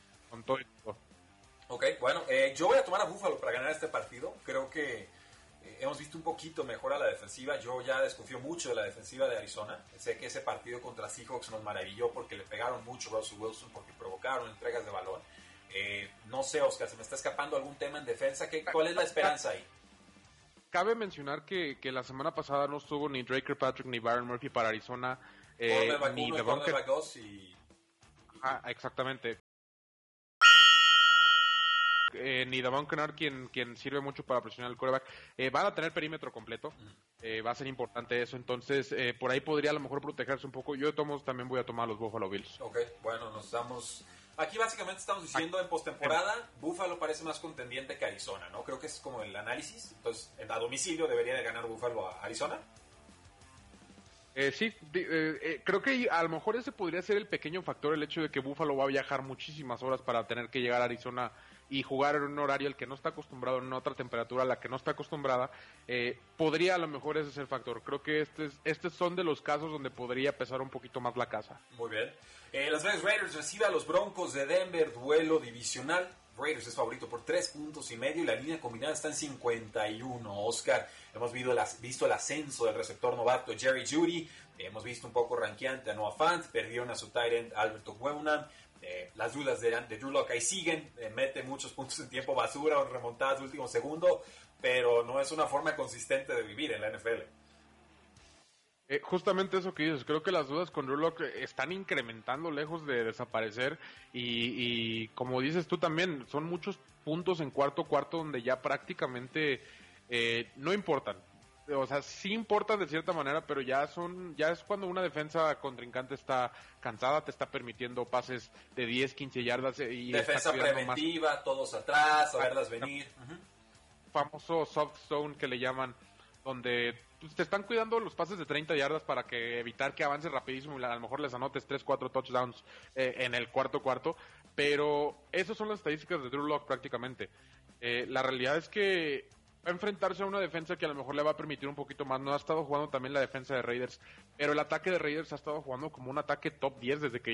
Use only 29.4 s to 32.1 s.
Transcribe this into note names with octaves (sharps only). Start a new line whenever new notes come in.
E6 F6 A#6 D#7 F7 F#7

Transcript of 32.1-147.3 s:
Eh, ni Devon Kennard, quien, quien sirve mucho para presionar el quarterback. Eh, van a tener perímetro completo. Eh, va a ser importante eso. Entonces, por ahí podría a lo mejor protegerse un poco. Yo de también voy a tomar los Buffalo Bills. Ok, bueno, nos estamos... Aquí básicamente estamos diciendo en postemporada, Buffalo parece más contendiente que Arizona, ¿no? Creo que es como el análisis. Entonces, a domicilio debería de ganar Buffalo a Arizona. Eh, sí, eh, eh, creo que a lo mejor ese podría ser el pequeño factor, el hecho de que Buffalo va a viajar muchísimas horas para tener que llegar a Arizona y jugar en un horario al que no está acostumbrado, en otra temperatura a la que no está acostumbrada, podría a lo mejor ese ser el factor. Creo que este estos son de los casos donde podría pesar un poquito más la casa. Muy bien. Las Vegas Raiders recibe a los Broncos de Denver, duelo divisional. Raiders es favorito por 3 puntos y medio y la línea combinada está en 51. Oscar, hemos visto el, ascenso del receptor novato Jerry Judy, hemos visto un poco ranqueante a Noah Fant, perdieron a su tight Alberto Buena. Eh, las dudas de, de Drew Locke ahí siguen, eh, mete muchos puntos en tiempo basura o remontadas último segundo, pero no es una forma consistente de vivir en la NFL. Eh, justamente eso que dices, creo que las dudas con Rulock están incrementando lejos de desaparecer y, como dices tú también, son muchos puntos en cuarto cuarto donde ya prácticamente eh, no importan. O sea, sí importan de cierta manera, pero ya son, ya es cuando una defensa contrincante está cansada, te está permitiendo pases de 10, 15 yardas eh, y defensa preventiva, todos atrás, a verlas venir. Famoso soft zone que le llaman donde pues, te están cuidando los pases de 30 yardas para que evitar que avance rapidísimo y a lo mejor les anotes 3, 4 touchdowns eh, en el cuarto cuarto, pero esas son las estadísticas de Drew Lock prácticamente. Eh, la realidad es que va a enfrentarse a una defensa que a lo mejor le va a permitir un poquito más. No ha estado jugando también la defensa de Raiders, pero el ataque de Raiders ha estado jugando como un ataque top 10 desde que